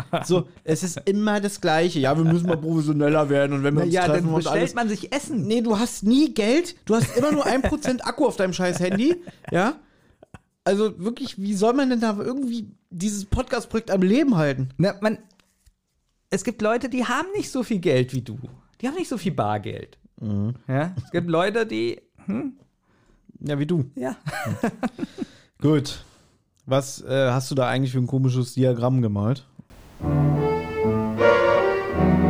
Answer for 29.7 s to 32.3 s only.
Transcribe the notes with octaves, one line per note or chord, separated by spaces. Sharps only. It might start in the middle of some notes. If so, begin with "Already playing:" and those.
E2 D3
A4
A2
F4 A#4 B4 C#5 D5
G4
E2 D#3 F#3 F#4